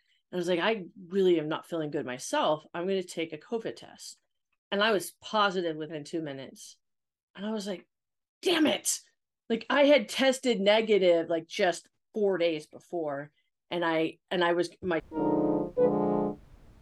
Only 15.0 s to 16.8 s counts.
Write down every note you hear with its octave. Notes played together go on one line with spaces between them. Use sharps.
D3 F3 G#3 D#4 A#4
D3 F3 G#3 B4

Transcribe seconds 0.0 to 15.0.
and i was like i really am not feeling good myself i'm going to take a covid test and i was positive within two minutes and i was like damn it! Like i had tested negative like just four days before and i and i was my